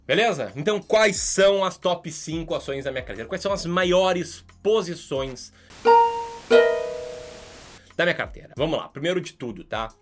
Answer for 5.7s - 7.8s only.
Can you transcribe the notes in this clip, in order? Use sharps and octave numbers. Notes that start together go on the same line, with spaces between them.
A#4 A#5
A#4 B4 D#5 E5